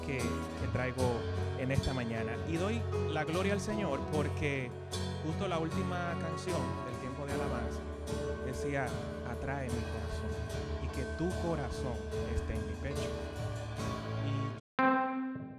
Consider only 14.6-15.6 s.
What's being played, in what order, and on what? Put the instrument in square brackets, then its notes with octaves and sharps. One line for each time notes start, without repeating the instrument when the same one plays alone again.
[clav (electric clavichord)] C4